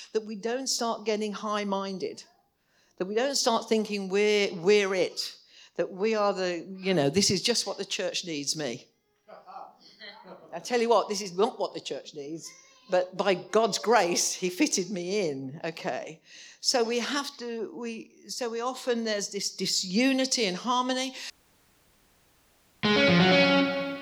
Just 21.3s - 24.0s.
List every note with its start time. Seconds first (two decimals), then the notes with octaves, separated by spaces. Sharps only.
22.85 G#3
22.96 C#4
23.08 F3
23.20 F#3
23.31 C#4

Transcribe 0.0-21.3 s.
that we don't start getting high minded that we don't start thinking we're, we're it, that we are the, you know, this is just what the church needs me. I tell you what, this is not what the church needs, but by God's grace, He fitted me in. Okay. So we have to, we, so we often, there's this disunity and harmony